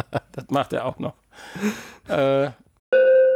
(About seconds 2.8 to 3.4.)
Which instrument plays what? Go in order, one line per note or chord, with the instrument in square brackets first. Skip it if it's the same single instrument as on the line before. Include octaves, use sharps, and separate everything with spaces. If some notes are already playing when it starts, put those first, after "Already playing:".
[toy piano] C5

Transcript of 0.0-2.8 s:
das macht er auch noch. Äh,